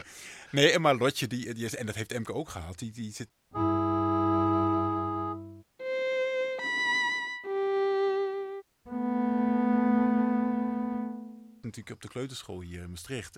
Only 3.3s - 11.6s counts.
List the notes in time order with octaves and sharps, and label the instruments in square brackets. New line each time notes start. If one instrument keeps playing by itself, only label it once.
[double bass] G2 E4 [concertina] G#4
[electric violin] C5
B5
G4
[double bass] A3 B3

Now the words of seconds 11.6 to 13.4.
natuurlijk op de kleuterschool hier in Maastricht.